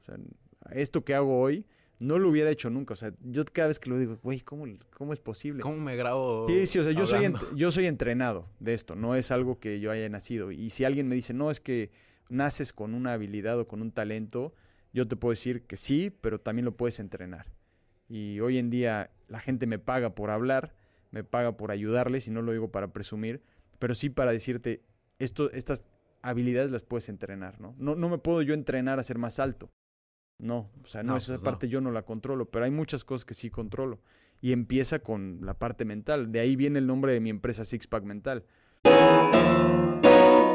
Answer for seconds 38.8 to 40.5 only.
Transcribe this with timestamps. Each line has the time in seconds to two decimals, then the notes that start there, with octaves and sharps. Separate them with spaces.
38.85 D#3 E3 B3 C#4 G#4
39.32 D#2 F3 E5
40.03 F#3 B3 D#4 F4 B4 C#5